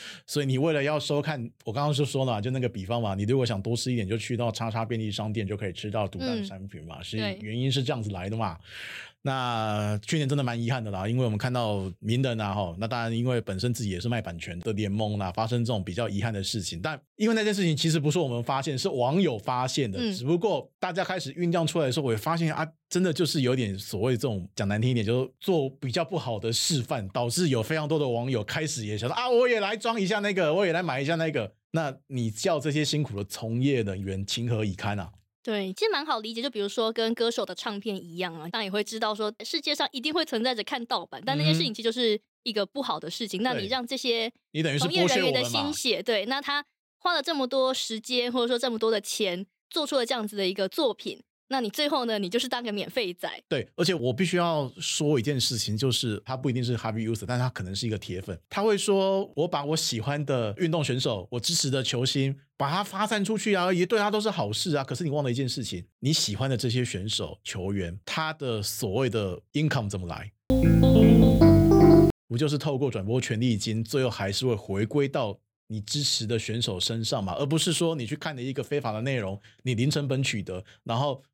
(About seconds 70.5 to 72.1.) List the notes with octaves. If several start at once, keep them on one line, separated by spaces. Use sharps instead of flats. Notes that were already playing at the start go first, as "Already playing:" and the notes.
Already playing: A1 C4
A2 E3
A1 C4
A3
A2 E3
A#3
G1 C4
G2 D3 E4
G1
G4
G2 D3 F4
E4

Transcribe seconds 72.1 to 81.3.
不就是透过转播权利金，最后还是会回归到你支持的选手身上嘛？而不是说你去看的一个非法的内容，你零成本取得，然后。